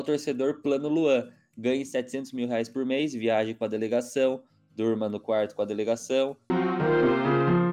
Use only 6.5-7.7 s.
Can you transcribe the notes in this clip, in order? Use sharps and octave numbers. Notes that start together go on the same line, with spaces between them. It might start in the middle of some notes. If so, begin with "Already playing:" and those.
Already playing: F3 F#3 C4 F#4
D#3 A#3 F4 C5
C3
C#3
F3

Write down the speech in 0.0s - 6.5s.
torcedor plano Luan. Ganhe 700 mil reais por mês, viaje com a delegação, durma no quarto com a delegação,